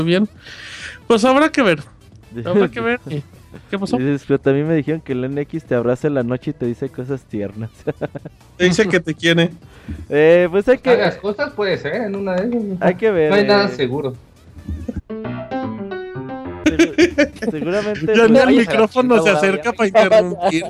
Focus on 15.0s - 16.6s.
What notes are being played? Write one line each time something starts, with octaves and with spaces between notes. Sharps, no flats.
A3
B1
E5
C4
A2
G3
F#4
C3
C4
F2